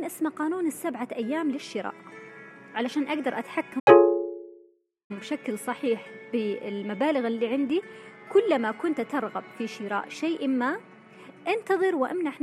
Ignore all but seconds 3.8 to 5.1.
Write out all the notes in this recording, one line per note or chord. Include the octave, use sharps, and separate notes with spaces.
F4 G#4 A4 C#5 G#5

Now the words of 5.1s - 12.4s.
بشكل صحيح بالمبالغ اللي عندي كلما كنت ترغب في شراء شيء ما انتظر وامنح